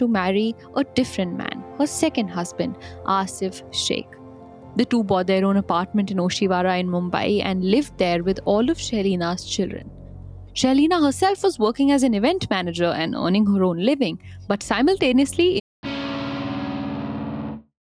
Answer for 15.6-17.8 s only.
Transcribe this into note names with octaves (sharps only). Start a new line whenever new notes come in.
D2 C#4